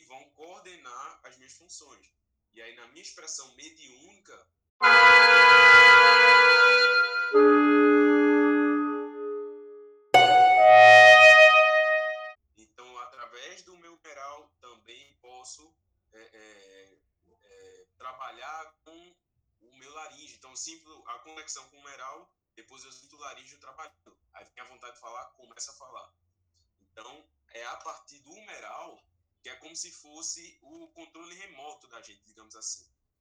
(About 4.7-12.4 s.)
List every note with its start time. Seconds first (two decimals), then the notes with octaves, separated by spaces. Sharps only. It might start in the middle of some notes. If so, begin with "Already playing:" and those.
4.83 A#3 G#4 B4 B5 F6
7.33 D4 G#4
10.14 F#5
10.59 D#5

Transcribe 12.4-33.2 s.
então, através do meu humeral, também posso é, é, é, trabalhar com o meu laringe. Então, sinto a conexão com o humeral, depois eu sinto o laringe trabalhando. Aí vem a vontade de falar, começa a falar. Então, é a partir do humeral que é como se fosse o controle remoto da gente, digamos assim.